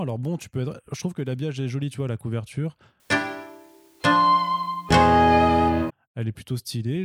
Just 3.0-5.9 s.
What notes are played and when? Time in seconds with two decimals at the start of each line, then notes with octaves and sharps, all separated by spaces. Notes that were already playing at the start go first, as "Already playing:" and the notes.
3.10 D4 E4 G4
4.04 F3 D4 C6
4.90 E2 A#2 F#4 G#4 C5 D#5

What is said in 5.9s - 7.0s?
elle est plutôt stylée.